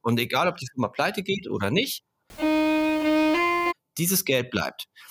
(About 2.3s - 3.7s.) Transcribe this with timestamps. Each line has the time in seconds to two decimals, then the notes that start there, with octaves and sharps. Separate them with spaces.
2.40 D#4
3.03 D#4
3.34 F4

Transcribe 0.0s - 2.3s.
Und egal, ob die Firma pleite geht oder nicht,